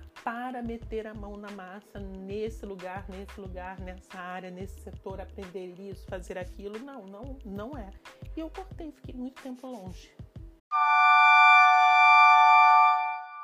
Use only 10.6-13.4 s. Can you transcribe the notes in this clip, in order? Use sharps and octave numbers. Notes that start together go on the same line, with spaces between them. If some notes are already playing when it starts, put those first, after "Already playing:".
F#5 A5 D6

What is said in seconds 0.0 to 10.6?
para meter a mão na massa nesse lugar, nesse lugar, nessa área, nesse setor, aprender isso, fazer aquilo. Não, não, não é. E eu cortei, fiquei muito tempo longe.